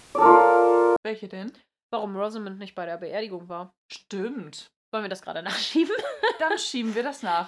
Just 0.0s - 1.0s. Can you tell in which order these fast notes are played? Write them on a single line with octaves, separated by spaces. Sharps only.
D5 A4 A#4 F4